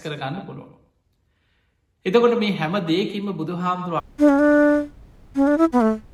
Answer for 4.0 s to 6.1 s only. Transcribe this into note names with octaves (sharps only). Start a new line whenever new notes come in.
D4
C#4
D4
C#4
D4
E4
B3
A3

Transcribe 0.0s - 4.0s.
කරගන්න පුළුවන්. එතකොට මේ හැම දේකින්ම බුදුහාමුදුරුව